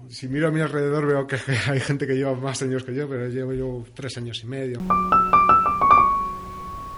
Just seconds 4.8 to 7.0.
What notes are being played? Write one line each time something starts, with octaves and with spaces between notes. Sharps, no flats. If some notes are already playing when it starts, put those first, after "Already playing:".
Already playing: F#3
D6
E6
D6
E6
D6
C#6
D6
C#6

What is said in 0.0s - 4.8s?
Si miro a mi alrededor, veo que hay gente que lleva más años que yo, pero llevo yo tres años y medio,